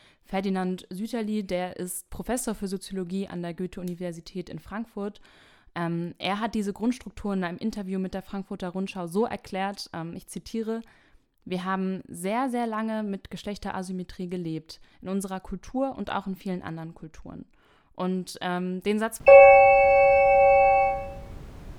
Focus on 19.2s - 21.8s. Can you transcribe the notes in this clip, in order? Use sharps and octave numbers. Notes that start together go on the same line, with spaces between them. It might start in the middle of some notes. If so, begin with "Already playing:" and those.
C#5 G5 C#7 E7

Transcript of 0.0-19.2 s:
Ferdinand Süterli, der ist Professor für Soziologie an der Goethe-Universität in Frankfurt ähm, er hat diese Grundstruktur in einem Interview mit der Frankfurter Rundschau so erklärt, ähm, ich zitiere, wir haben sehr, sehr lange mit Geschlechterasymmetrie gelebt, in unserer Kultur und auch in vielen anderen Kulturen. Und ähm, den Satz